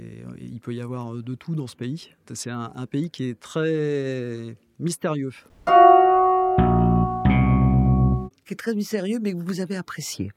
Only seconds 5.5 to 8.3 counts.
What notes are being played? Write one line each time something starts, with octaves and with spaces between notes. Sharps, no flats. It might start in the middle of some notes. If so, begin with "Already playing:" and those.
F#4 D#5 F5
A#1
C2 B2